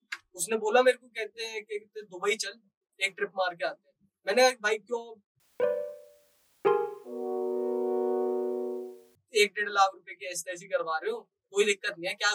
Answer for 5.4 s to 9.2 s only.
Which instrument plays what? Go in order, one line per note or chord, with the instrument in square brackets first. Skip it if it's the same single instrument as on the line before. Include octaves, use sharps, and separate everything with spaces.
[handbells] B4 C5 D5
G4 G#4 A#4 G#5 C6
[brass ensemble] B3 F#4 A#4 D5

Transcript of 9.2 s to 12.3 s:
एक डेढ़ लाख रुपए की ऐसी ऐसी करवा रहे हो कोई दिक्कत नहीं है क्या